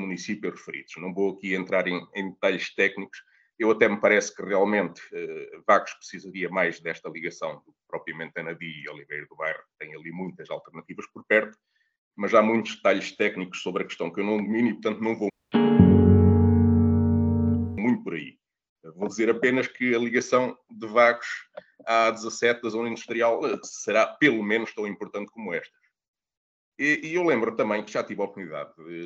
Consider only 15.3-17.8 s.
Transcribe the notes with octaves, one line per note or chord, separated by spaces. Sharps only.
D3 A#3 G#4
F#2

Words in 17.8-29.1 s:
muito por aí. Vou dizer apenas que a ligação de Vagos à 17 da zona industrial eh, será pelo menos tão importante como esta. E, e eu lembro também que já tive a oportunidade de,